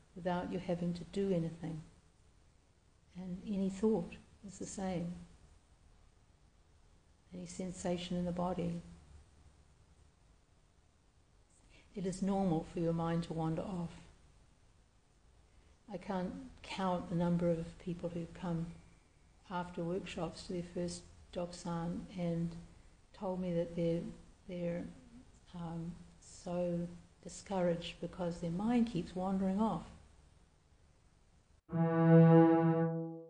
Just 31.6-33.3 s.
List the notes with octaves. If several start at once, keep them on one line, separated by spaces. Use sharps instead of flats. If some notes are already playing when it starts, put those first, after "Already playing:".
E3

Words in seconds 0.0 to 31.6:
without you having to do anything. And any thought is the same. Any sensation in the body. It is normal for your mind to wander off. I can't count the number of people who've come after workshops to their first Dokusan and told me that their they're um, so discouraged because their mind keeps wandering off.